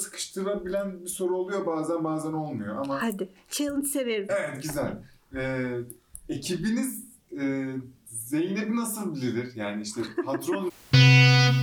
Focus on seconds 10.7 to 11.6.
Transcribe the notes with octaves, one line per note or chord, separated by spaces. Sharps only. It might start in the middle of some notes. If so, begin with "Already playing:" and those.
C3 B3